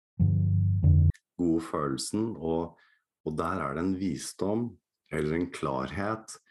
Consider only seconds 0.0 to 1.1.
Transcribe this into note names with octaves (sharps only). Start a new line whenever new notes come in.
G2 D3 F3
F2 D3 F3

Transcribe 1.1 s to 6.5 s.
gode følelsen. og Og der er det en visdom, eller en klarhet,